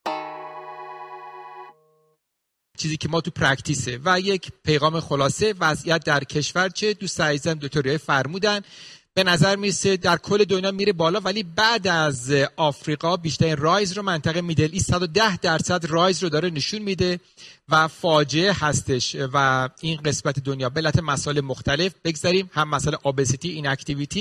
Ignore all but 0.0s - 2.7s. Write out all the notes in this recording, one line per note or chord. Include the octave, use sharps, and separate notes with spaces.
D#3 F#4 A4 G#5 B5